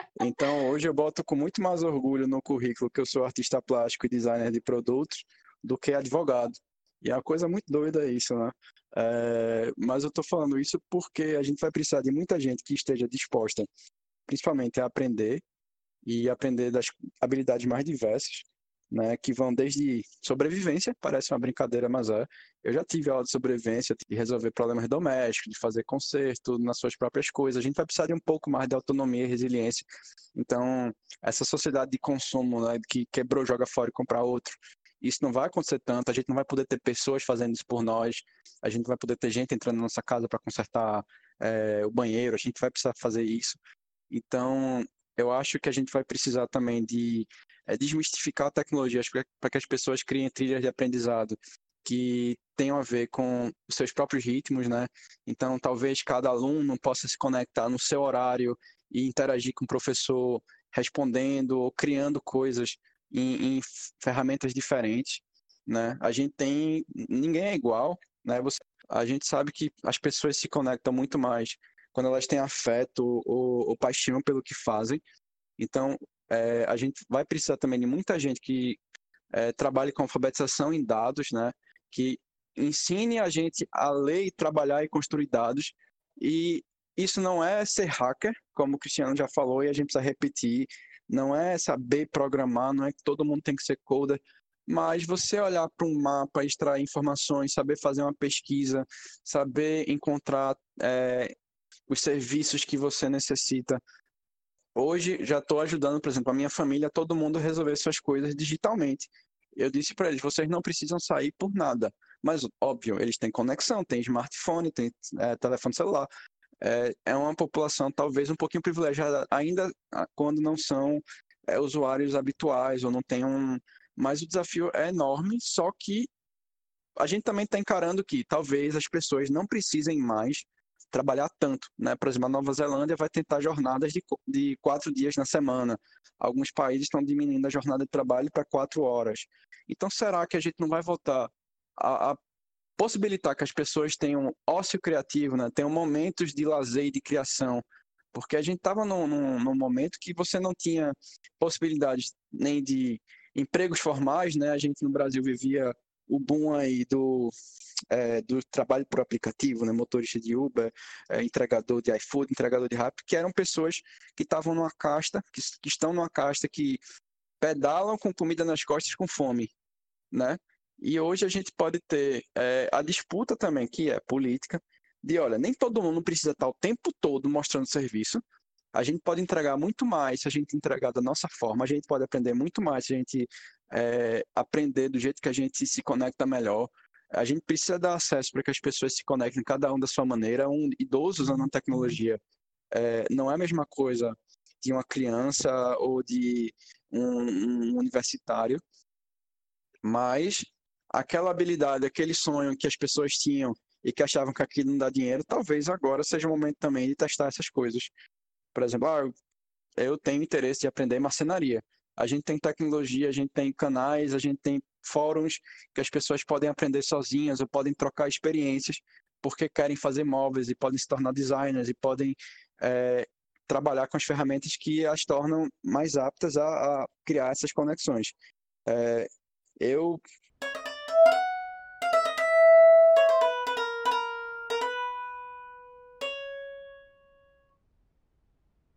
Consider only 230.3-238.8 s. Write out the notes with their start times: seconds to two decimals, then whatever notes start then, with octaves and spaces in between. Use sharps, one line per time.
230.42 C#5
230.55 D#5
230.66 D5
230.88 E5
231.06 F5
231.12 F#5
231.82 F5
231.93 E5
232.05 D#5
232.18 E5
232.96 C#5
233.09 C5
233.21 B4
233.47 B4
233.57 A#4
233.85 B4
233.91 A#4
234.50 A#4
234.61 B4
236.01 C#5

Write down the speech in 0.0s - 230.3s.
então, hoje eu boto com muito mais orgulho no currículo que eu sou artista plástico e designer de produtos do que advogado. E é uma coisa muito doida isso, né? É, mas eu estou falando isso porque a gente vai precisar de muita gente que esteja disposta, principalmente a aprender e aprender das habilidades mais diversas né, que vão desde sobrevivência, parece uma brincadeira, mas é. Eu já tive aula de sobrevivência, de resolver problemas domésticos, de fazer conserto nas suas próprias coisas. A gente vai precisar de um pouco mais de autonomia e resiliência. Então, essa sociedade de consumo, né, que quebrou, joga fora e compra outro, isso não vai acontecer tanto. A gente não vai poder ter pessoas fazendo isso por nós. A gente não vai poder ter gente entrando na nossa casa para consertar é, o banheiro. A gente vai precisar fazer isso. Então, eu acho que a gente vai precisar também de é, desmistificar tecnologia para que as pessoas criem trilhas de aprendizado que tenham a ver com os seus próprios ritmos, né? Então, talvez cada aluno possa se conectar no seu horário e interagir com o professor respondendo ou criando coisas em, em ferramentas diferentes, né? A gente tem, ninguém é igual, né? Você, a gente sabe que as pessoas se conectam muito mais quando elas têm afeto ou, ou paixão pelo que fazem. Então, é, a gente vai precisar também de muita gente que é, trabalhe com alfabetização em dados, né? Que ensine a gente a ler trabalhar e construir dados. E isso não é ser hacker, como o Cristiano já falou, e a gente precisa repetir. Não é saber programar, não é que todo mundo tem que ser coder, mas você olhar para um mapa, extrair informações, saber fazer uma pesquisa, saber encontrar é, os serviços que você necessita. Hoje já estou ajudando, por exemplo, a minha família, todo mundo resolver suas coisas digitalmente. Eu disse para eles: vocês não precisam sair por nada. Mas, óbvio, eles têm conexão, têm smartphone, têm é, telefone celular. É, é, uma população talvez um pouquinho privilegiada, ainda quando não são é, usuários habituais ou não tem um. Mas o desafio é enorme, só que a gente também está encarando que talvez as pessoas não precisem mais trabalhar tanto, né? Por exemplo, a Nova Zelândia vai tentar jornadas de, de quatro dias na semana. Alguns países estão diminuindo a jornada de trabalho para quatro horas. Então, será que a gente não vai voltar a, a possibilitar que as pessoas tenham ócio criativo, né? Tenham momentos de lazer e de criação, porque a gente estava num, num, num, momento que você não tinha possibilidades nem de empregos formais, né? A gente no Brasil vivia o boom aí do é, do trabalho por aplicativo, né, motorista de Uber, é, entregador de iFood, entregador de Rappi, que eram pessoas que estavam numa casta, que, que, estão numa casta que pedalam com comida nas costas com fome, né? E hoje a gente pode ter é, a disputa também, que é política, de olha, nem todo mundo precisa estar o tempo todo mostrando serviço, a gente pode entregar muito mais se a gente entregar da nossa forma, a gente pode aprender muito mais se a gente é, aprender do jeito que a gente se conecta melhor, a gente precisa dar acesso para que as pessoas se conectem cada um da sua maneira. Um idoso usando a tecnologia é, não é a mesma coisa de uma criança ou de um, um universitário, mas aquela habilidade, aquele sonho que as pessoas tinham e que achavam que aquilo não dá dinheiro, talvez agora seja o momento também de testar essas coisas. Por exemplo, ah, eu tenho interesse de aprender marcenaria. A gente tem tecnologia, a gente tem canais, a gente tem fóruns que as pessoas podem aprender sozinhas ou podem trocar experiências porque querem fazer móveis e podem se tornar designers e podem é, trabalhar com as ferramentas que as tornam mais aptas a, a criar essas conexões. É, eu,